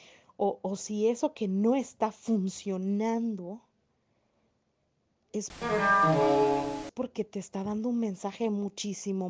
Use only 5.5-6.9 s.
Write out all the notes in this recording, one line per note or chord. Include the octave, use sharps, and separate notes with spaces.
A#3
G#3
G3
D#3
C#3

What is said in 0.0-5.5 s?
o, o, si eso que no está funcionando es